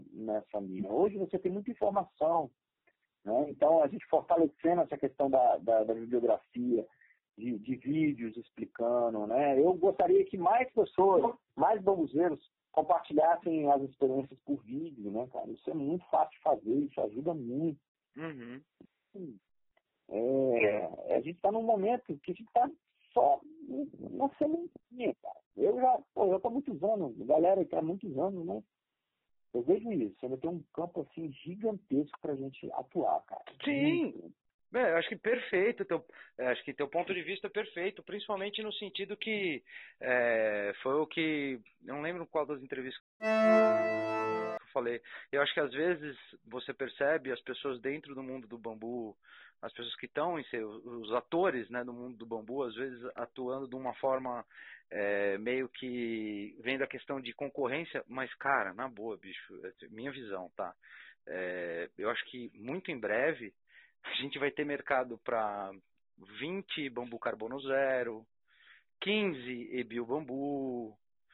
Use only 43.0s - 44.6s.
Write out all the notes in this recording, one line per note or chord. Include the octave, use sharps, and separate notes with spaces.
A3 E5
F3
A2
A2
A3
F3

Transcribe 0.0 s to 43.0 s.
nessa linha. Hoje você tem muita informação, né? Então, a gente fortalecendo essa questão da, da, da bibliografia, de, de, vídeos explicando, né? Eu gostaria que mais pessoas, mais bambuzeiros, compartilhassem as experiências por vídeo, né, cara? Isso é muito fácil de fazer, isso ajuda muito. Uhum. É, a gente está num momento que a gente está só na sementinha, cara. Eu já, pô, eu tô muitos anos, galera que há muitos anos, né? Eu vejo isso, ainda tem um campo assim gigantesco pra gente atuar, cara. Sim, muito. É, acho que perfeito, teu, é, acho que teu ponto de vista é perfeito, principalmente no sentido que é, foi o que, não lembro qual das entrevistas